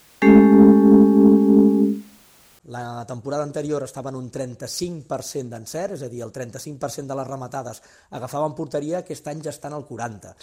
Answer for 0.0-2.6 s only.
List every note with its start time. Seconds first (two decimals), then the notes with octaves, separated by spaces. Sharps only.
0.22 G#3 A3 C#4 G4 A4